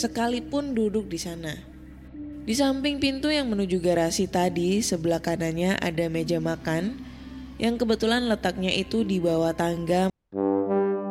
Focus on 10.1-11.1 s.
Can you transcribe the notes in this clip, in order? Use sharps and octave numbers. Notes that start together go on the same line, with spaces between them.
G2
G3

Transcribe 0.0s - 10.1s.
sekalipun duduk di sana. Di samping pintu yang menuju garasi tadi, sebelah kanannya ada meja makan yang kebetulan letaknya itu di bawah tangga